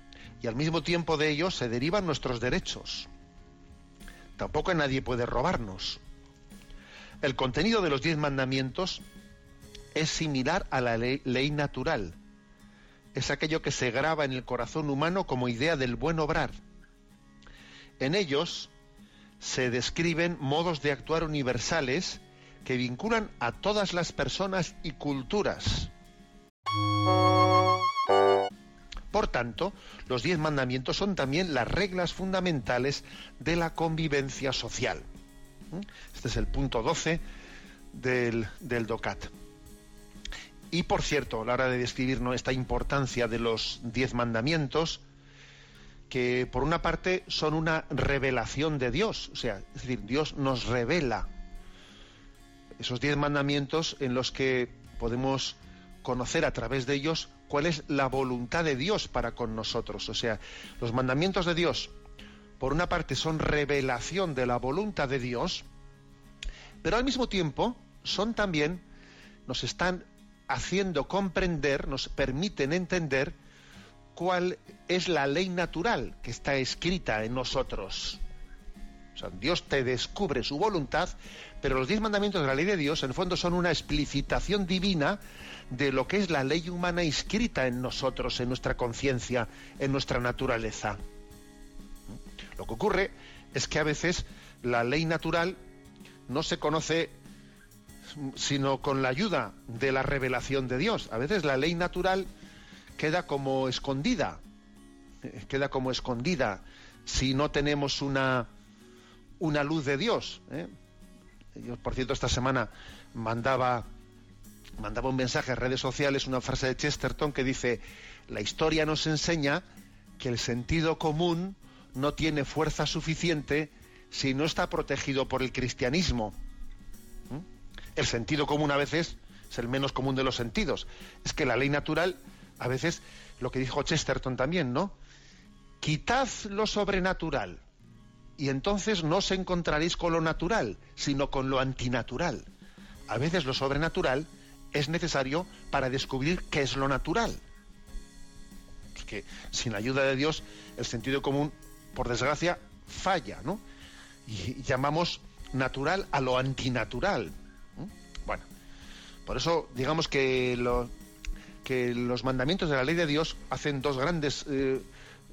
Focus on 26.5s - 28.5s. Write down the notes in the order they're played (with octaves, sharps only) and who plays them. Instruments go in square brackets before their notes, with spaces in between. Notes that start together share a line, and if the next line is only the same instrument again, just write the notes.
[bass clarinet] G#2 [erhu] C#6
[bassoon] F#3
[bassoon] G2 [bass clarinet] G4 [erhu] F#5